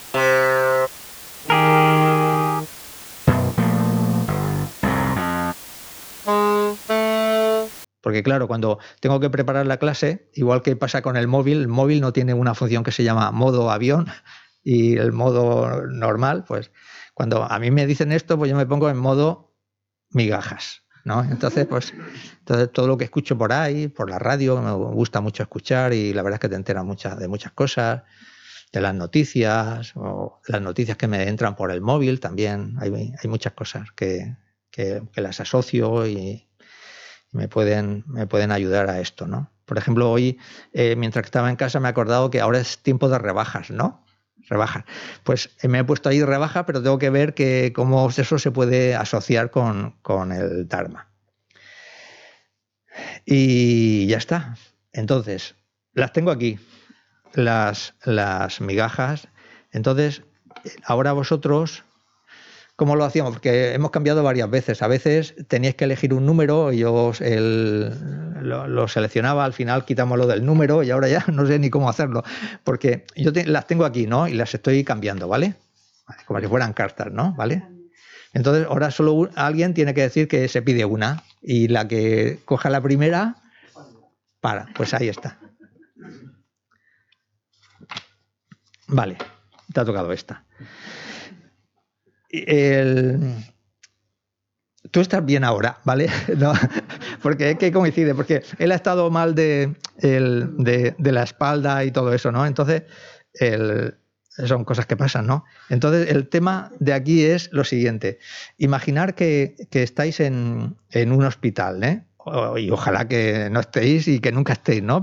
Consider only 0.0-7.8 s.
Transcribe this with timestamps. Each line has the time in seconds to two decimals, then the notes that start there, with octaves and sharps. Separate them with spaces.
0.14 C3
1.50 D#3 G4 G#4 A#4
3.27 F#2 B2
3.57 A#2 F3 A3
4.28 G1
4.83 C2 F2 G#2
5.16 F2
6.27 G#3
6.89 A3